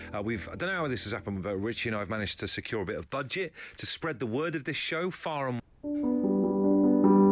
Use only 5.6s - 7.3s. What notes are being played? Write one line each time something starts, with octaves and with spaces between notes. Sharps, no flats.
D4
B3
G3
G3
D4
B3
G3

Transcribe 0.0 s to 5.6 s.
Uh, we've I don't know how this has happened, but Richie and I have managed to secure a bit of budget to spread the word of this show far and